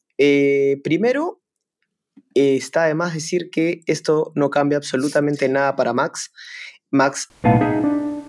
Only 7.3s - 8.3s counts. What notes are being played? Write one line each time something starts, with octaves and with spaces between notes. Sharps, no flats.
B1 A2 B3 D#4 F5 A5
D#4 G#4 E5
D4